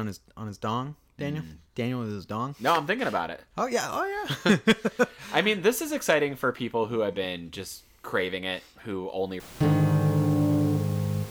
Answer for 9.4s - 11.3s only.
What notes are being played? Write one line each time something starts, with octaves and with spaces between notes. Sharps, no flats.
G#2 D3 D#3